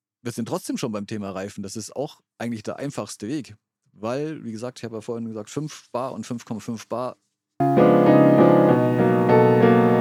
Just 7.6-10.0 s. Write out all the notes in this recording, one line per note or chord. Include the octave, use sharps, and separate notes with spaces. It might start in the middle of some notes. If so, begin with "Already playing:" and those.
Already playing: C#3 F4
F3 G#3 B3 D4
C#3 D#4
F3 G#3 B3 D4
B2
F#3 A#3
B2 A4
F#3 A#3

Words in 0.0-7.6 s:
wir sind trotzdem schon beim Thema Reifen. Das ist auch eigentlich der einfachste Weg. Weil, wie gesagt, ich habe ja vorhin gesagt, 5 Bar und 5,5 Bar